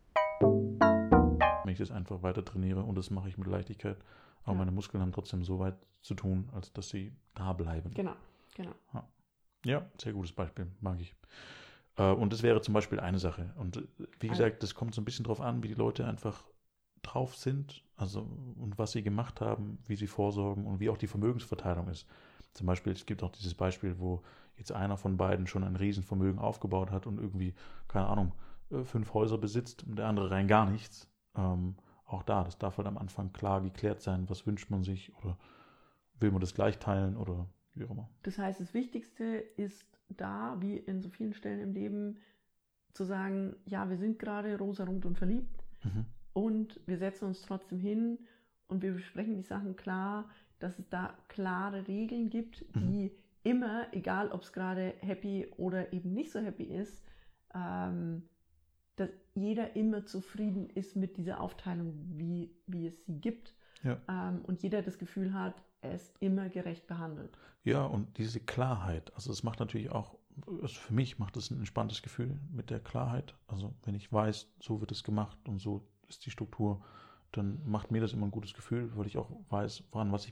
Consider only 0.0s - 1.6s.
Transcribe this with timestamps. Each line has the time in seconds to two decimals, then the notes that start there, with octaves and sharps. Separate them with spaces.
0.16 D#5 G5 B5 C#7
0.41 G#2 C3 A3
0.81 F#2 A3 E4 F6 A#6
1.11 A#1 D#2 D#3 B3 F4 A#4
1.41 D5 D#5 G5 G#5 C6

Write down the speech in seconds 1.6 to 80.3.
wenn ich das einfach weiter trainiere und das mache ich mit Leichtigkeit. Aber Ja. meine Muskeln haben trotzdem so weit zu tun, als dass sie da bleiben. Genau, genau. Ja, sehr gutes Beispiel, mag ich. Äh, Und das wäre zum Beispiel eine Sache. Und äh, wie Also- gesagt, das kommt so ein bisschen drauf an, wie die Leute einfach drauf sind, also und was sie gemacht haben, wie sie vorsorgen und wie auch die Vermögensverteilung ist. Zum Beispiel, es gibt auch dieses Beispiel, wo jetzt einer von beiden schon ein Riesenvermögen aufgebaut hat und irgendwie, keine Ahnung, äh, fünf Häuser besitzt und der andere rein gar nichts. Ähm, auch da, das darf halt am Anfang klar geklärt sein, was wünscht man sich oder will man das gleich teilen oder wie auch immer. Das heißt, das Wichtigste ist da, wie in so vielen Stellen im Leben, zu sagen, ja, wir sind gerade rosarot und verliebt Mhm. Und wir setzen uns trotzdem hin und wir besprechen die Sachen klar, dass es da klare Regeln gibt, die immer, egal ob es gerade happy oder eben nicht so happy ist, ähm, dass jeder immer zufrieden ist mit dieser Aufteilung, wie, wie es sie gibt Ja. ähm, und jeder das Gefühl hat, er ist immer gerecht behandelt. Ja, und diese Klarheit, also es macht natürlich auch, also für mich macht es ein entspanntes Gefühl mit der Klarheit. Also wenn ich weiß, so wird es gemacht und so ist die Struktur, dann macht mir das immer ein gutes Gefühl, weil ich auch weiß, woran was ich